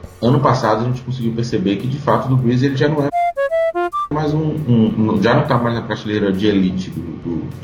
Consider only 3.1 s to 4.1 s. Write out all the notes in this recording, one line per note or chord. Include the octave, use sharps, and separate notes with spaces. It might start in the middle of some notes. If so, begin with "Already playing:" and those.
F5
C#5
E5
F4
D6